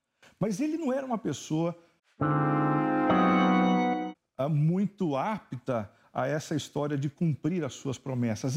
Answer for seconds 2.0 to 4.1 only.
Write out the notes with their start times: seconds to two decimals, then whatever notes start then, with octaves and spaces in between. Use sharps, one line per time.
2.21 D3 G#3 C4 D#4 F4
3.10 F#3 B3 C#5 D#5 F#5